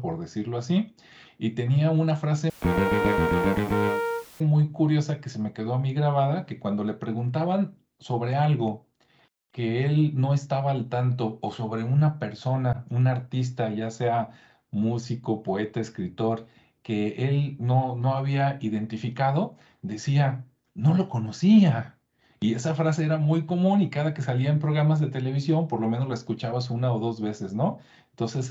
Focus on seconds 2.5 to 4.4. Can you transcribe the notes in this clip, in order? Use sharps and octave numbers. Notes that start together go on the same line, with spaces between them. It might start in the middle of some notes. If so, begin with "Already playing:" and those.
F2 A#4
G2
G#2
G#2
E2
F2
G2
G#2
G#2 A#4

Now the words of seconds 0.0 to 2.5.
por decirlo así, y tenía una frase